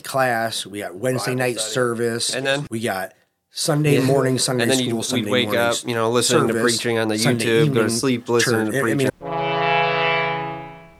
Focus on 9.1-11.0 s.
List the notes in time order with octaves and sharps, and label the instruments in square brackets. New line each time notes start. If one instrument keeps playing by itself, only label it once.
[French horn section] C#3 E3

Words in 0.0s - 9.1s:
class, we got Wednesday night service, And then- we got Sunday morning, Sunday and then school, you, Sunday we'd wake morning up, you know, listening to preaching on the Sunday YouTube, go to sleep listening church. to I preaching.